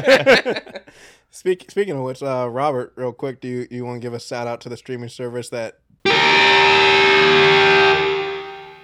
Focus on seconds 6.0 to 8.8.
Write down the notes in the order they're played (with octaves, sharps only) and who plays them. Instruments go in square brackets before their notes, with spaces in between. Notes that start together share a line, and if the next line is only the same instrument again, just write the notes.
[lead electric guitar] G4 A#4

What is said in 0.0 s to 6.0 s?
Speak, speaking of which, uh, Robert, real quick, do you, you want to give a shout out to the streaming service that